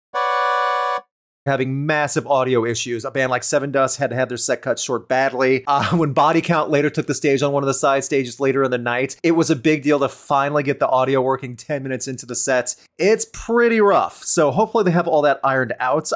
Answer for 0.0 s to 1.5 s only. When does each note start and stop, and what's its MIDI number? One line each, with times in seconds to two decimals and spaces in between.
0.14 0.97 71
0.14 0.97 73
0.14 0.97 74
0.14 0.97 78